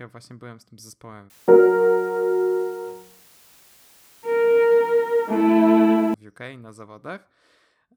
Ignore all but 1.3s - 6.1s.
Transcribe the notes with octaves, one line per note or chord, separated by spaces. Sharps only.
F#3 A#4
A#4
A3 E4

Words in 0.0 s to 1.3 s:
ja właśnie byłem z tym zespołem